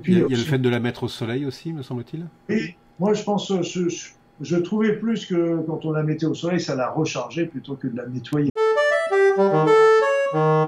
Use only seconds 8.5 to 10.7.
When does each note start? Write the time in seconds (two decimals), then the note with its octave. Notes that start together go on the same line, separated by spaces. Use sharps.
8.57 A4
8.76 D5
8.91 E5
9.11 G4
9.37 G3
9.51 D#3
9.66 A4
10.02 C#5
10.33 D#3